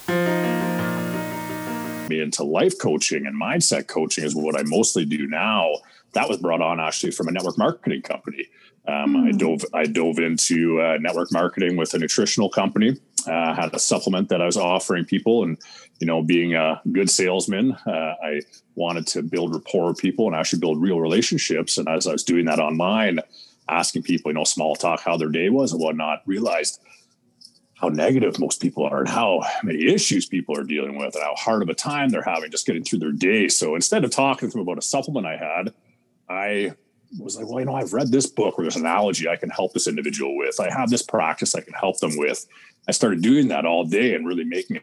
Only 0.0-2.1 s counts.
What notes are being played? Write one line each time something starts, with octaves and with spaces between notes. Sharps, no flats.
F3
D#4
A#3
F3
A#2
A#2
D#4
D#4
D#4
A#3
D#4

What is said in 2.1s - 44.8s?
me into life coaching and mindset coaching is what I mostly do now. That was brought on actually from a network marketing company. Um, mm. I hmm. dove I dove into uh, network marketing with a nutritional company. Uh, had a supplement that I was offering people, and you know, being a good salesman, uh, I wanted to build rapport with people and actually build real relationships. And as I was doing that online, asking people, you know, small talk, how their day was and whatnot, realized how negative most people are and how many issues people are dealing with and how hard of a time they're having just getting through their day. So instead of talking to them about a supplement I had, I was like, well, you know, I've read this book where there's an analogy I can help this individual with. I have this practice I can help them with. I started doing that all day and really making